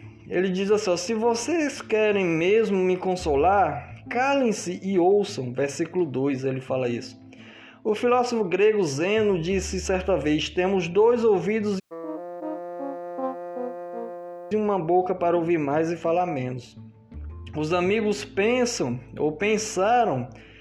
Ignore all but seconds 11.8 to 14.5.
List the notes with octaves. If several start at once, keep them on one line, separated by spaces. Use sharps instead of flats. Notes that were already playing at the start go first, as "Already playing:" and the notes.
E3
D#4
F3
F3 D#4
C#4
C4
B3
A#3